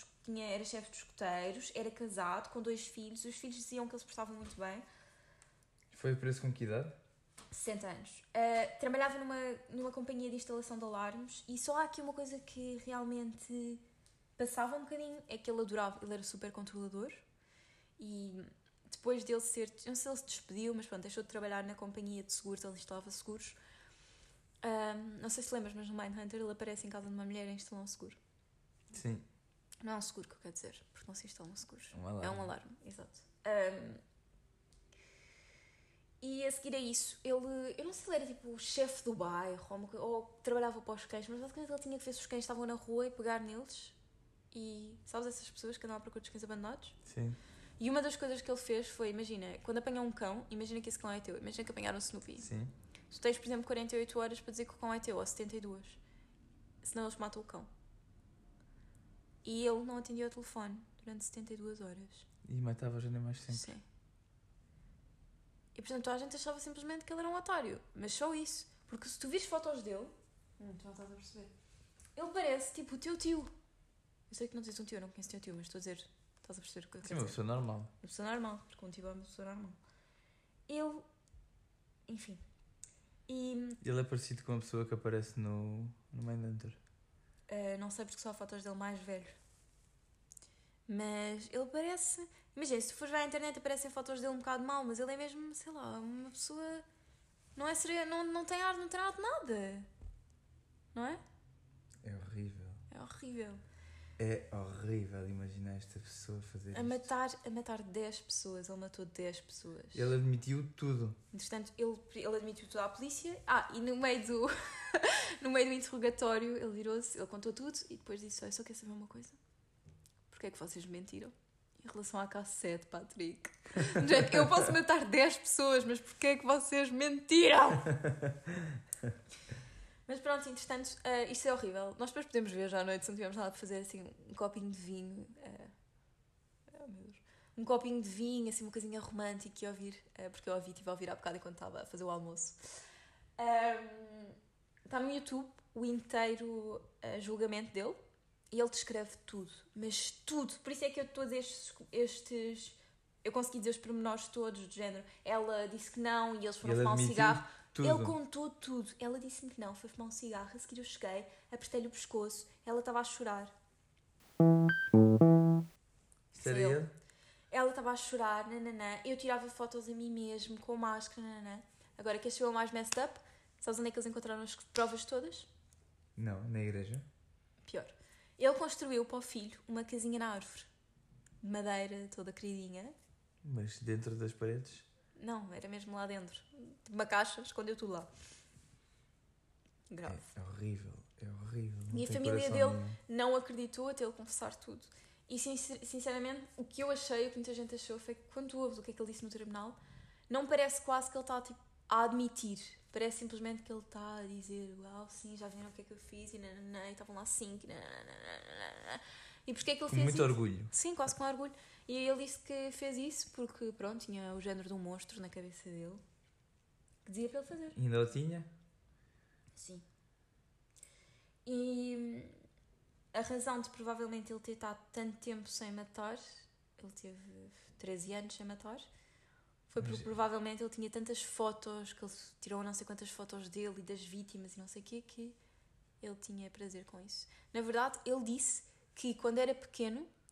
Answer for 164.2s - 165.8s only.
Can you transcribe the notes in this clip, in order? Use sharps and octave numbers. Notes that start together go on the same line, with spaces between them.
E3
G6
A2
E3